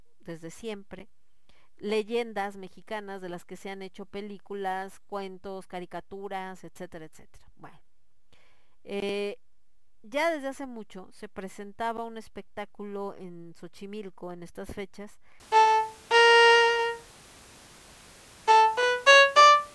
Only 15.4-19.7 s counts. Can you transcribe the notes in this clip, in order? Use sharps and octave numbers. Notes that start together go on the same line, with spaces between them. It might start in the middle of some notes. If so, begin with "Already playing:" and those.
A4
A#4
A4
B4
C#5
D5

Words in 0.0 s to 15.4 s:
desde siempre. Leyendas mexicanas de las que se han hecho películas, cuentos, caricaturas, etcétera, etcétera. Bueno, eh, ya desde hace mucho se presentaba un espectáculo en Xochimilco en estas fechas